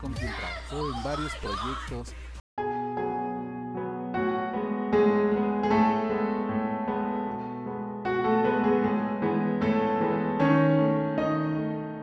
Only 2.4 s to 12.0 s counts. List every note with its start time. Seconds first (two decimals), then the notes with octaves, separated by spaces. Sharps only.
2.58 B2 G#4 G#5
2.97 F#3 B3 G#4 G#5
3.36 B2
3.75 F#3 B3
4.14 A2 F#4 F#5
4.53 G#3 B3
4.92 A2 G#3 G#4
5.32 G#3 B3
5.63 G#4
5.70 A2 A3 A4
6.10 G#3 B3
6.49 A2
6.88 G#3 B3
7.27 B2
7.66 G#3 B3
8.05 B2 F#4 F#5
8.24 A3 A4
8.44 G#3 B3 B4
8.64 G#3 G#4
8.83 A2 G#3 G#4
9.22 E3 G#3 B3
9.61 A2 A3 A4
10.00 E3 G#3 B3
10.39 D#3 C#4 C#5
10.78 A3
11.18 D#3 D#4 D#5
11.57 A3